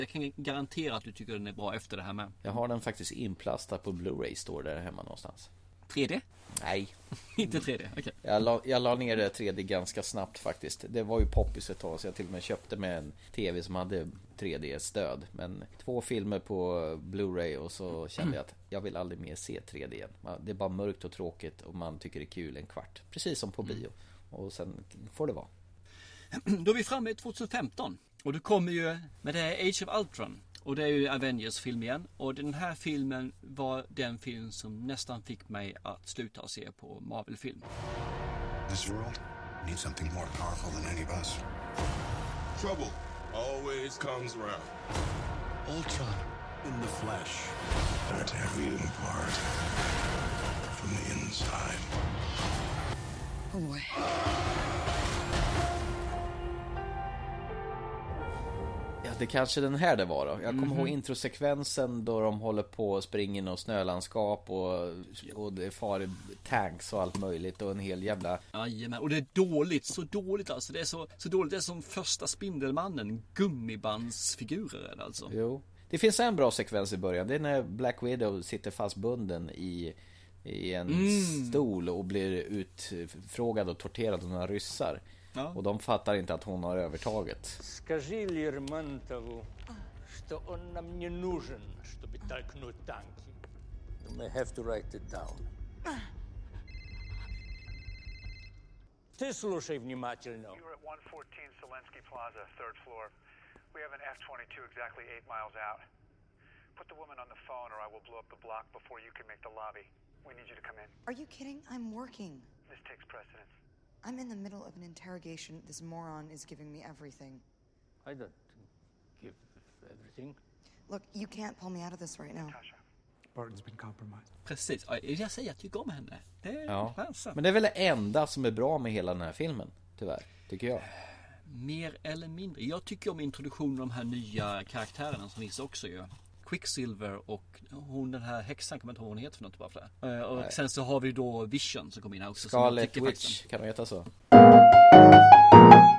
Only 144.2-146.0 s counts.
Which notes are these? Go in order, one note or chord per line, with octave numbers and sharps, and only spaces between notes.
A#2 G#3 B3 F5
F5
F5
G#2 D#3 F#3 F#5
F#5
G#5
A#2 F3 G#3 B3 A#5
G#5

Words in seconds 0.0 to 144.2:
Jag kan garantera att du tycker den är bra efter det här med. Jag har den faktiskt inplastad på Blu-ray står där hemma någonstans. 3D? Nej. Inte 3D, okej. Jag la, jag la ner det 3D ganska snabbt faktiskt. Det var ju poppis ett tag så jag till och med köpte med en TV som hade 3D-stöd. Men två filmer på Blu-ray och så kände jag att jag vill aldrig mer se 3D igen. Det är bara mörkt och tråkigt och man tycker det är kul en kvart. Precis som på bio. Och sen får det vara. Då är vi framme i 2015. Och du kommer ju med det här Age of Ultron. Och det är ju Avengers film igen. Och den här filmen var den film som nästan fick mig att sluta se på Marvel-film. This world needs something more powerful than any of us. Trouble always comes around. Ultron in the flesh. Tear you apart from the inside. Oh boy. Det kanske den här det var då. Jag kommer Mhm. ihåg introsekvensen då de håller på och springer i något snölandskap och, och det far tanks och allt möjligt och en hel jävla... Jajamän, och det är dåligt, så dåligt alltså. Det är så, så dåligt, det är som första Spindelmannen. Gummibandsfigurer är det alltså. Jo. Det finns en bra sekvens i början. Det är när Black Widow sitter fastbunden i, i en Mm. stol och blir utfrågad och torterad av några ryssar. Ja. Och de fattar inte att hon har övertaget. Скажи Лермонтову, что он нам не нужен, чтобы толкнуть танки. You may have to write it down. Ты слушай внимательно. You're at 114 Zelensky Plaza, third floor. We have an F-22 exactly eight miles out. Put the woman on the phone or I will blow up the block before you can make the lobby. We need you to come in. Are you kidding? I'm working. This takes precedence. I'm in the middle of an interrogation. This moron is giving me everything. I don't give everything. Look, you can't pull me out of this right now. Barton's been compromised. Precis, Ja, jag säger att jag tycker om henne. Det är Ja. Men det är väl det enda som är bra med hela den här filmen. Tyvärr, tycker jag. Mer eller mindre. Jag tycker om introduktionen av de här nya karaktärerna som finns också ju. Quicksilver och hon den här häxan, kommer inte ihåg vad hon heter för något bara för det. Eh, Och Nej. sen så har vi då Vision som kommer in här också. Scarlet Witch, faktiskt- kan de heta så?